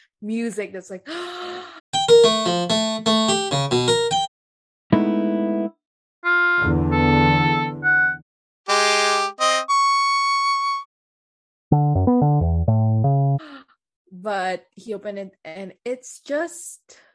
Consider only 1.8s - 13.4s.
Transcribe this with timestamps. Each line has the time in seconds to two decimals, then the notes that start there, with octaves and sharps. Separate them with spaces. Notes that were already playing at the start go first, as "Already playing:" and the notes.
1.94 G5
2.09 A#4
2.24 A3
2.46 F3
2.70 A3
3.06 A3
3.29 G4
3.51 C#3
3.71 B2
3.88 A#4
4.11 G5
4.92 G#3 A3 B3 D#4 E4
6.25 F4
6.60 E2 D3
6.92 A4
7.84 F#5
8.69 G#3 G4
9.40 C4 D#5
9.70 C#6
11.72 D3
11.95 F#2
12.07 B3
12.21 D3
12.41 E2
12.68 A2
13.04 C#3